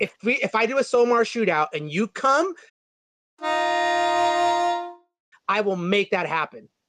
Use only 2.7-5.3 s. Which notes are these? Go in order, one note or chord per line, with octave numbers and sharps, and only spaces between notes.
D#4 F4 A#5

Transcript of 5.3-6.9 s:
I will make that happen.